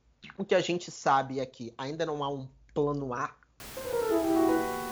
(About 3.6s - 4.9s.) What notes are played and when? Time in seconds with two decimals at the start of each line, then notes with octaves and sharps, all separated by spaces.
3.77 C5
3.85 B4
3.93 A#4
4.02 A4
4.10 E4 G#4
4.23 G4
4.36 F#4
4.49 B4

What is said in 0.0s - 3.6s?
O que a gente sabe é que ainda não há um plano A